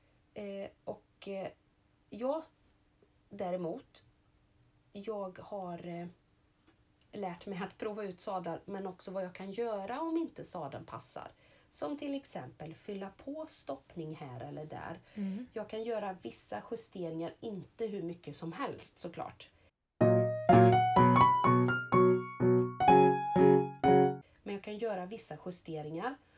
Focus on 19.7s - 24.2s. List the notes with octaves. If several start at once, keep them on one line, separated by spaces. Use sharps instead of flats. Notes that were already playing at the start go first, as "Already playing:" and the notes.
A#2 F#3 D#5
A#2 F#3 F5
F#5
B2 F#3 B5
C#6
B5
B2 F#3 C#6
F6
B2 F#3 C#6
B2 F#3
F#5
C#3 F#3 G#5
C#3 F#3
C#3 F#3 F#5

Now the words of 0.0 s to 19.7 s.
Eh, och eh, jag däremot, jag har eh, lärt mig att prova ut sadlar men också vad jag kan göra om inte sadeln passar. Som till exempel fylla på stoppning här eller där. Jag kan göra vissa justeringar, inte hur mycket som helst såklart.